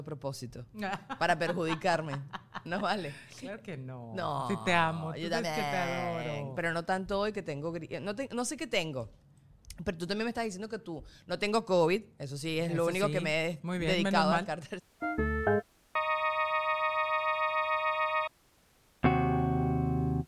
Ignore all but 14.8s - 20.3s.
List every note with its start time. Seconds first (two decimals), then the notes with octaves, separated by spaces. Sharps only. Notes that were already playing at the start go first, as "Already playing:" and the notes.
15.02 D#4 F5
15.18 D2 A3 A4
15.47 G#2 G#3 F5 G6
15.95 D#5 A#5 C#6 D#6
19.04 D#2 C3 F#4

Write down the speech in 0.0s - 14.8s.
a propósito. Para perjudicarme. No vale. Claro que no. No. Sí te amo. Yo también. que te adoro. Pero no tanto hoy que tengo. No, te- no sé qué tengo. Pero tú también me estás diciendo que tú no tengo COVID. Eso sí, es lo único sí. que me he Muy bien, dedicado a descartar.